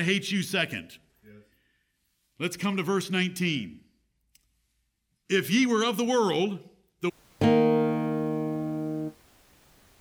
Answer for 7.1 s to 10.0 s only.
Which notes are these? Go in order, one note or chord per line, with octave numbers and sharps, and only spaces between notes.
D#3 A#3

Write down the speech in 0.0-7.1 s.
to hate you second. Let's come to verse 19. If ye were of the world, the